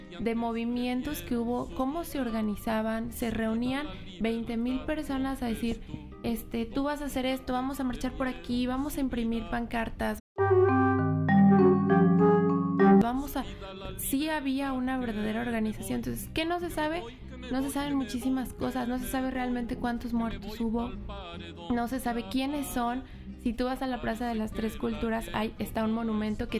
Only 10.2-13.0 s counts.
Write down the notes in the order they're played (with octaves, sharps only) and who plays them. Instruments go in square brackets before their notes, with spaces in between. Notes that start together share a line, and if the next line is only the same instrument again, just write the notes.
[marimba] G2 [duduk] G4
[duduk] F#4
[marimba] C4 [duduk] G4
[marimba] D#3
G3
[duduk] G4
[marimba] C#4 [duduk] F#4
[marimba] F3 [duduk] G4
[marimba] C#4 [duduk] G#4
[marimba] C#4
[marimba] G3 [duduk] G4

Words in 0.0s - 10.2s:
de movimientos que hubo, cómo se organizaban, se reunían 20 mil personas a decir, este, tú vas a hacer esto, vamos a marchar por aquí, vamos a imprimir pancartas,